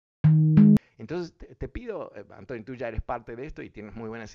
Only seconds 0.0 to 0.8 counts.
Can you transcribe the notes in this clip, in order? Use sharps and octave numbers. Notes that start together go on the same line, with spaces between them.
D#3
G#3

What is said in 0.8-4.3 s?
Entonces te, pido, eh, Antonio, tú ya eres parte de esto y tienes muy buenas